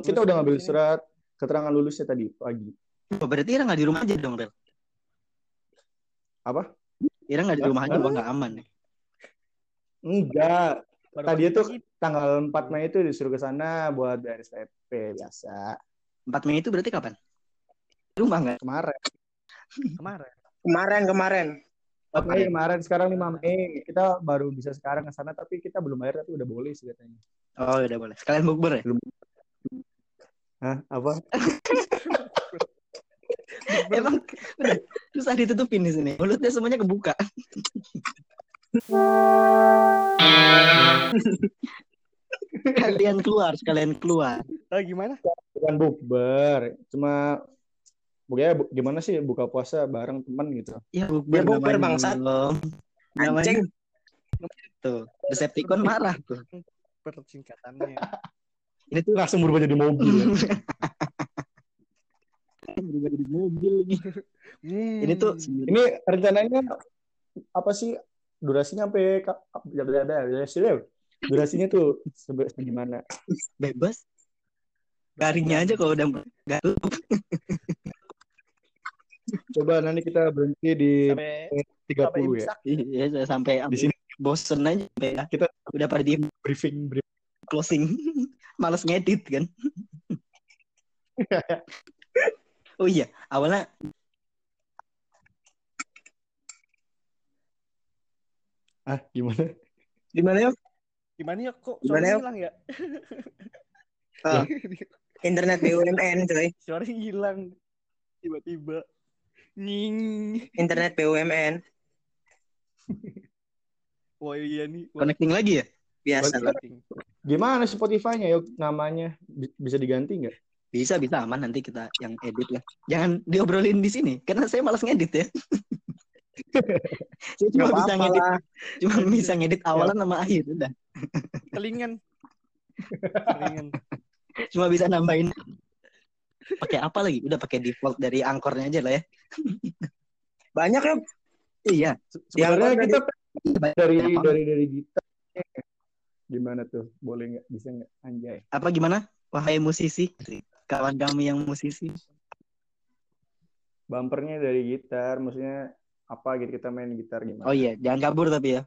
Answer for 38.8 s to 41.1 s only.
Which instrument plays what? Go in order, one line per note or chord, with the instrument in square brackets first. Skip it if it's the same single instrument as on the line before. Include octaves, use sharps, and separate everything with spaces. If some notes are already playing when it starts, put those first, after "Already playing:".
[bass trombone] A3 [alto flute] G4
[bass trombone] D#3 [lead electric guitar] E3
[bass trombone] C3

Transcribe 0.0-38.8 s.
Kita Lulus udah ngambil surat keterangan lulusnya tadi pagi. Oh, berarti Ira nggak di rumah aja dong, Rel? Apa? Ira nggak di rumah aja? Bang, nggak aman. Enggak. Tadi itu tanggal 4 Mei itu disuruh ke sana buat bayar SPP biasa. 4 Mei itu berarti kapan? Di rumah nggak? Kemarin. kemarin. kemarin kemarin. 4 Mei kemarin sekarang 5 Mei. Kita baru bisa sekarang ke sana tapi kita belum bayar tapi udah boleh sih katanya. Oh, udah boleh. Sekalian bukber ya? Hah? Apa? Emang udah susah ditutupin di sini. Mulutnya semuanya kebuka.